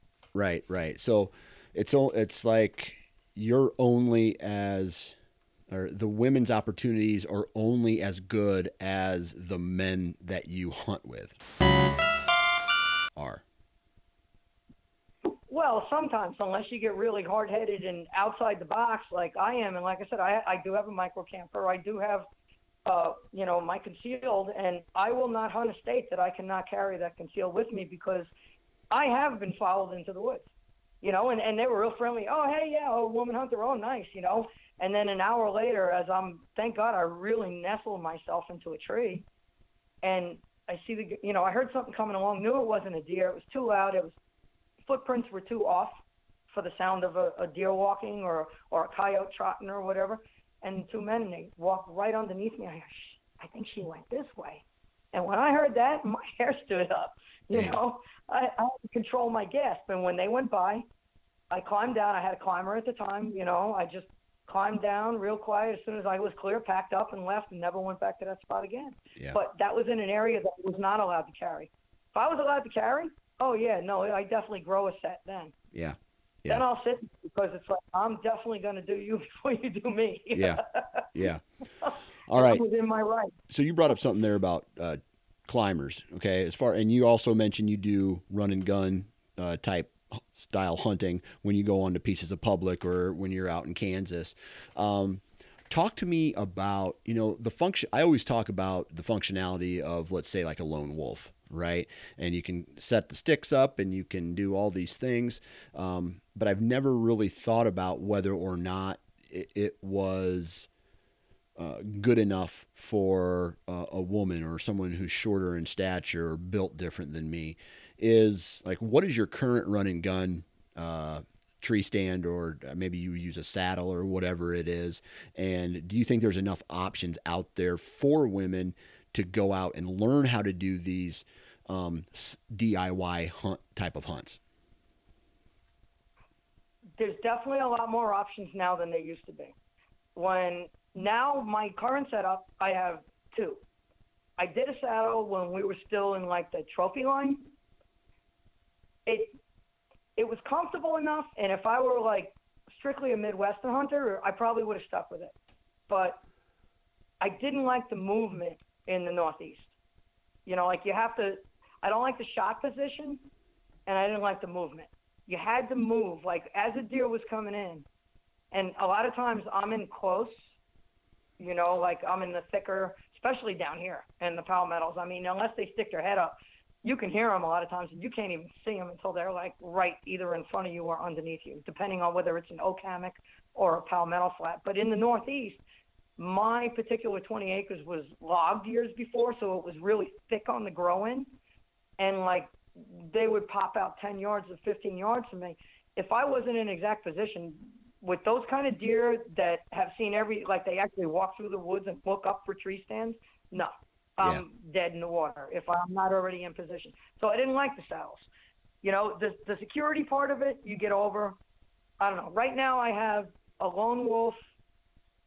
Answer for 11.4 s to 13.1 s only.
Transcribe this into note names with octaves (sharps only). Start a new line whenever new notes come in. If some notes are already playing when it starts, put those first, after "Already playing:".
C#2 F#3 B5
E5 F6
F5 C6 D6
D6 F6 F#6